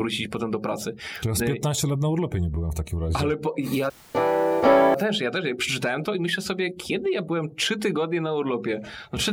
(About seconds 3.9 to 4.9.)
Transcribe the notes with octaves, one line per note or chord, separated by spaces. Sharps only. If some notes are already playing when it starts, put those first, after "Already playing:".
E3 G3 D4
E3 G3 C#4 E4 A4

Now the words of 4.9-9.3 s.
też, ja też. Ja przeczytałem to i myślę sobie, kiedy ja byłem trzy tygodnie na urlopie? No trzy